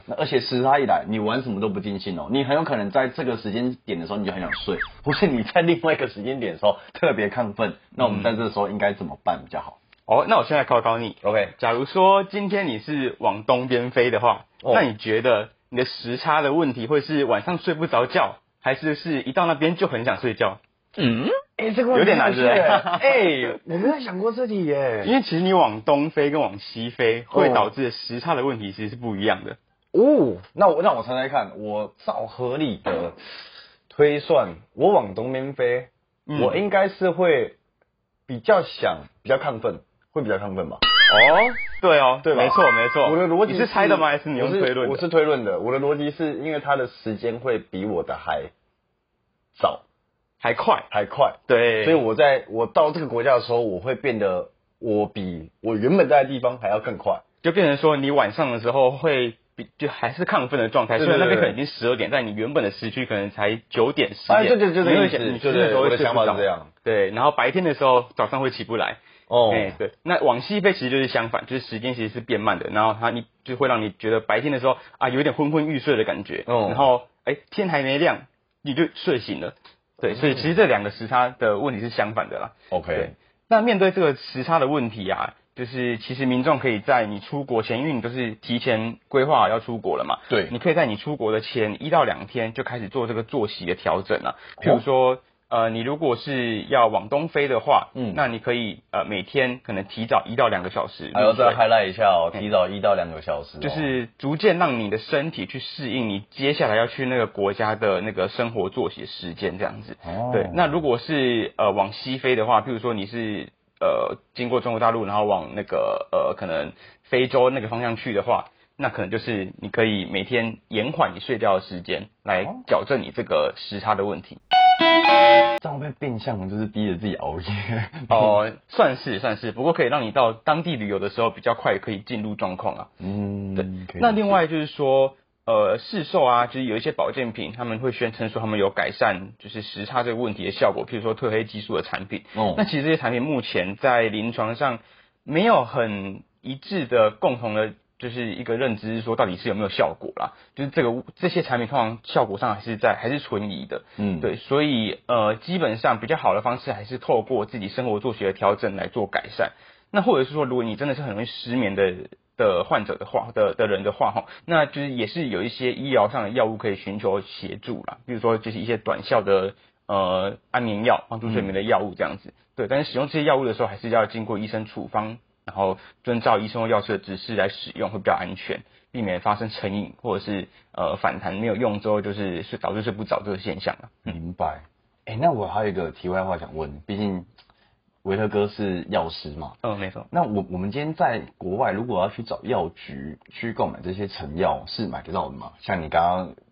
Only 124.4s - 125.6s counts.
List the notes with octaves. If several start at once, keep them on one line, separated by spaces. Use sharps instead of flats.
F#5
E4
D5 G#5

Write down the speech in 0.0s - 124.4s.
那而且时差一来，你玩什么都不尽兴哦，你很有可能在这个时间点的时候你就很想睡，或是你在另外一个时间点的时候特别亢奋。那我们在这个时候应该怎么办比较好哦，那我现在考考你，？OK，假如说今天你是往东边飞的话，哦那你觉得你的时差的问题会是晚上睡不着觉，还是是一到那边就很想睡觉？嗯，哎、这个有点难是 哎、我没有想过这题耶。因为其实你往东飞跟往西飞会哦导致时差的问题其实是不一样的。哦，那我让我猜猜看，我照合理的推算，我往东边飞，嗯我应该是会比较想、比较亢奋，会比较亢奋吧？哦，对哦，对吧？没错没错。我的逻辑你是猜的吗？还是你用推论？我是推论的。我的逻辑是因为它的时间会比我的还早还快，还快，对，所以我在我到这个国家的时候，我会变得我比我原本在的地方还要更快。就变成说你晚上的时候会比就还是亢奋的状态，对虽然那边可能已经十二点，但你原本的时区可能才九点十哎点，对对对对你会意思想你对对吃的时候会我的想法是这样，对，然后白天的时候早上会起不来，哦哎、对，那往西飞其实就是相反，就是时间其实是变慢的，然后它你就会让你觉得白天的时候啊有一点昏昏欲睡的感觉，哦。然后哎、天还没亮你就睡醒了，对，所以其实这两个时差的问题是相反的啦。OK，，那面对这个时差的问题啊，就是其实民众可以在你出国前，因为你都是提前规划好要出国了嘛，对。你可以在你出国的前一到两天就开始做这个作息的调整啊。譬如说，呃，你如果是要往东飞的话，嗯。那你可以呃每天可能提早一到两个小时。还要再 highlight 一下哦，提早一到两个小时哦，就是逐渐让你的身体去适应你接下来要去那个国家的那个生活作息时间这样子。哦。对，那如果是呃往西飞的话，譬如说你是呃经过中国大陆，然后往那个呃可能非洲那个方向去的话，那可能就是你可以每天延缓你睡觉的时间，来哦矫正你这个时差的问题。